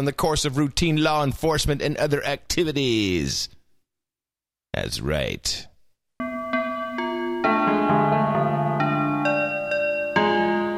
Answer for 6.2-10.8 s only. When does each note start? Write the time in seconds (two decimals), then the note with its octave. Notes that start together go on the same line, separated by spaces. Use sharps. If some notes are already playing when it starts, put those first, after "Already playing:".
Already playing: B3
6.53 B3
6.98 F4
7.44 A3 D4
7.67 G#3
7.89 D3 G#3
8.12 A3
8.35 D3 F3
8.80 D4
9.25 D5
9.71 D5
10.16 G#3 F4